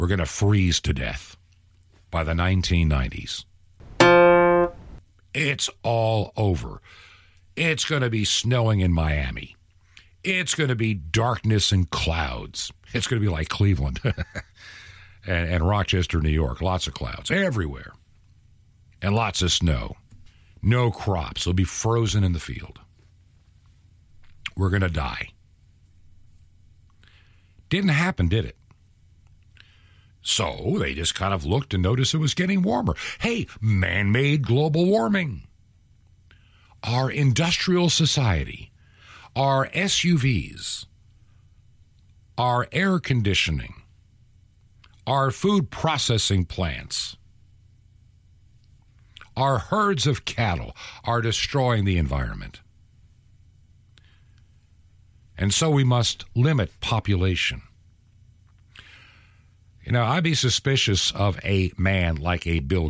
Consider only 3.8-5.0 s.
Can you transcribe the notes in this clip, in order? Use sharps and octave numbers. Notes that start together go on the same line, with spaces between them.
F3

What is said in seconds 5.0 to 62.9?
It's all over. It's going to be snowing in Miami. It's going to be darkness and clouds. It's going to be like Cleveland and, and Rochester, New York. Lots of clouds everywhere and lots of snow. No crops. They'll be frozen in the field. We're going to die. Didn't happen, did it? So they just kind of looked and noticed it was getting warmer. Hey, man made global warming. Our industrial society, our SUVs, our air conditioning, our food processing plants, our herds of cattle are destroying the environment. And so we must limit population. You know, I'd be suspicious of a man like a Bill